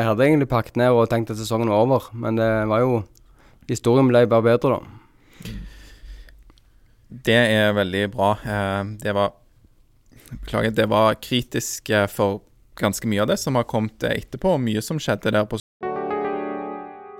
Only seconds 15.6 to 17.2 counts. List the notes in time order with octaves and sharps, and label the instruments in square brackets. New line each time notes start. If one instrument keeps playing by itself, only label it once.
[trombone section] D2 D3 F#3 A3 [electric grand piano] F#4
[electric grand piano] G4
G#4
G4